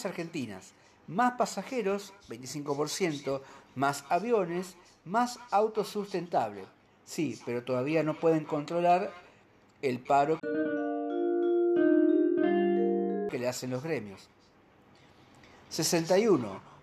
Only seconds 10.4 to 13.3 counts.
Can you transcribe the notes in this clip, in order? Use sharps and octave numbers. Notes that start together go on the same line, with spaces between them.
D4 A#4
D#4
D4
F5
F4
F4
D4 D#4
G4
D#4
G3 F4
A#4
G#4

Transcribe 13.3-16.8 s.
que le hacen los gremios. 61.